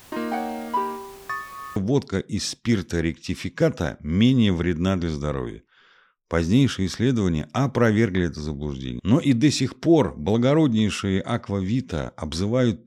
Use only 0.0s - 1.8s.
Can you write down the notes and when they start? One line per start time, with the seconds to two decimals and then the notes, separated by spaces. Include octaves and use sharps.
0.12 A#3 D#4 F4
0.32 C#5 F#5 G5
0.74 G4 B5
1.29 C#6 D#6 A6